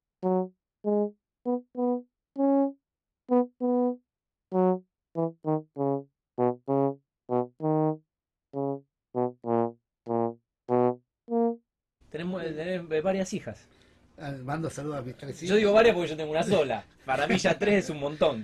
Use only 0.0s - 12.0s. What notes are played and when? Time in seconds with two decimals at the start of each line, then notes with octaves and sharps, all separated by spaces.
0.23 F#3
0.85 G#3
1.45 B3
1.77 B3
2.38 C#4
3.31 B3
3.61 B3
4.53 F#3
5.16 E3
5.46 D#3
5.77 C#3
6.39 B2
6.69 C#3
7.30 B2
7.62 D#3
8.54 C#3
9.16 B2
9.46 A#2
10.08 A#2
10.70 B2
11.31 A#3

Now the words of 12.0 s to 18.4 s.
Tenemos, tenés varias hijas. Ah, mando saludos a mis tres hijas. Yo digo varias porque yo tengo una sola. Para mí ya tres es un montón.